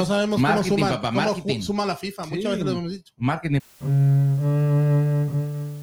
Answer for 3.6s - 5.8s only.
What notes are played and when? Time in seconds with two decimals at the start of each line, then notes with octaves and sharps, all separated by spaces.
3.82 C#3
4.41 D3
5.31 D3